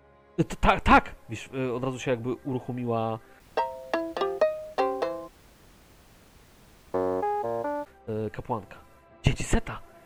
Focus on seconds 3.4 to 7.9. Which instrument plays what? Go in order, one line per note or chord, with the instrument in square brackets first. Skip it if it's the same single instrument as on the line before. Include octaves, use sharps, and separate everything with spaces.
[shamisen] C5 E5 A#5
E4
F3 G4
D#5
C#4 G4 C5
E3 C5
[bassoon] F#2
G#4
A#2
D4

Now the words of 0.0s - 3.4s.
Tak, tak! Wiesz, od razu się jakby uruchomiła